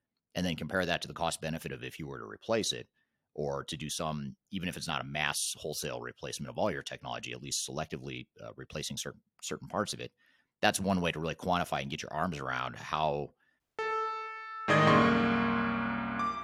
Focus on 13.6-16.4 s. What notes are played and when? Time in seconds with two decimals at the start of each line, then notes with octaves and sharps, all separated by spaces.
13.79 A4
14.68 A2 D#3 G#3 D5 D#5 G#6
14.87 C2 F#2 A#3 C6 C#6
16.19 D6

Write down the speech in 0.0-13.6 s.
and then compare that to the cost benefit of if you were to replace it or to do some, even if it's not a mass wholesale replacement of all your technology, at least selectively uh, replacing certain certain parts of it. That's one way to really quantify and get your arms around how